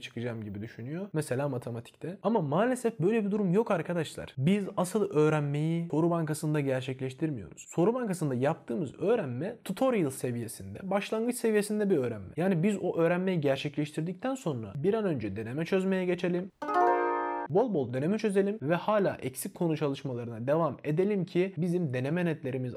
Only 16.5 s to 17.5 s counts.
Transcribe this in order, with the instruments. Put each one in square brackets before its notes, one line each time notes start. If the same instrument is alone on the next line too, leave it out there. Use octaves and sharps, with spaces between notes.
[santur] D4
G#4
F4
A#4
C5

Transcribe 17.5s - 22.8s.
Bol bol deneme çözelim ve hala eksik konu çalışmalarına devam edelim ki bizim deneme netlerimiz